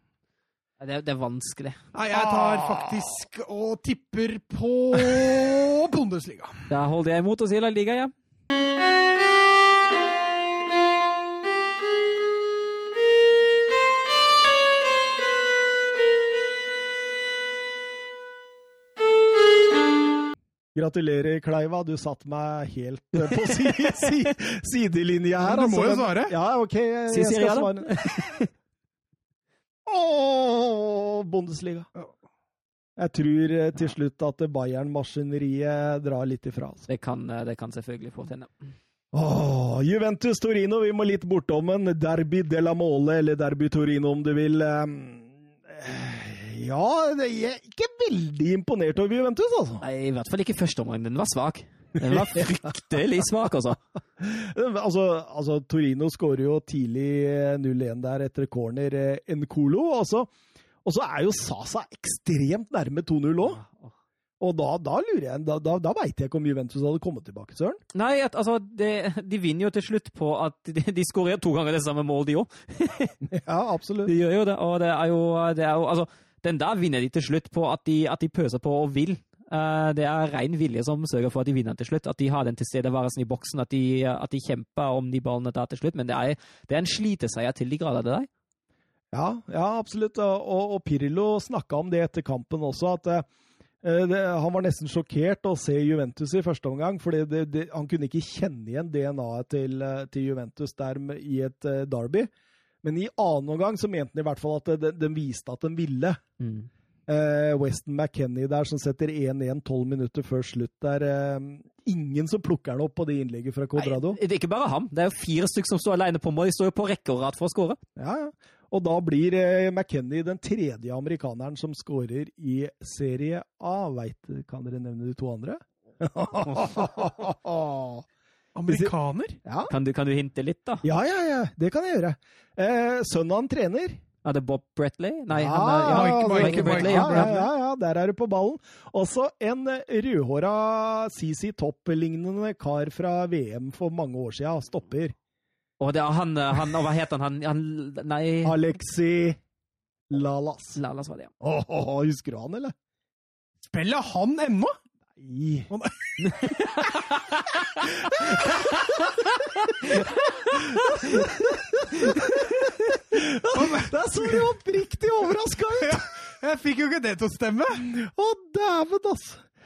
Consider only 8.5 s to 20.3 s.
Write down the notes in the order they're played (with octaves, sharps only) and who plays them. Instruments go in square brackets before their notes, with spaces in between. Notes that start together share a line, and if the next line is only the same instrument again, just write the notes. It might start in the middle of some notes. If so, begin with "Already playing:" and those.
Already playing: [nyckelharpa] C#4
F#4
G4
F4
F4
G4
G#4
G#4
A#4
C5
D5
C#5
C5
B4
A#4
B4
A4
G#4
D4